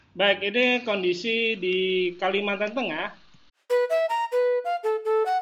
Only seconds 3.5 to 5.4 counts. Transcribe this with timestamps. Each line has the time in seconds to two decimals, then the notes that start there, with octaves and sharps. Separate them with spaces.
3.70 B4
3.90 E5
4.09 A#5
4.32 B4
4.65 F5
4.84 A4
5.05 A4
5.26 F#5